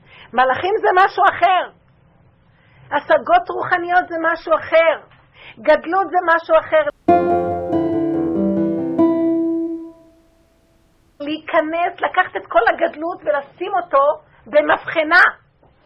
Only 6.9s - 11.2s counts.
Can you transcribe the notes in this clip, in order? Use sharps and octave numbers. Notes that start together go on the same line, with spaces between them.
F2 F4
F2
F2
D3 E4
D3
E2
G3
E3
C3
E4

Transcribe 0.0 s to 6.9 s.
מלאכים זה משהו אחר. השגות רוחניות זה משהו אחר. גדלות זה משהו אחר.